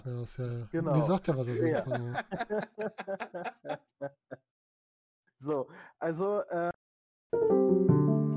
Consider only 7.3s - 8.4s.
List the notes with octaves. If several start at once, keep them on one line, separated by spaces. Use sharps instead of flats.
A#4
A4
G3 C4 G4
F#3
D3
A3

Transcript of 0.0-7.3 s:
mir was, ja, ja. Genau. Mir sagt er was auf jeden Ja. Fall. Ja. so, also äh,